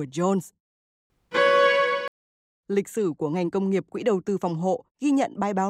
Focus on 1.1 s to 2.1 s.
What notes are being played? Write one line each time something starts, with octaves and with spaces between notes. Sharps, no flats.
B4 C#5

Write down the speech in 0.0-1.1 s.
Jones.